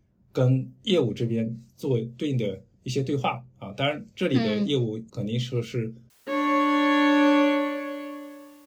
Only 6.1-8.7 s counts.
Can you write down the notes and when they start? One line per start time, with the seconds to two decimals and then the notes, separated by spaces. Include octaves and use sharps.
6.27 D4 C#5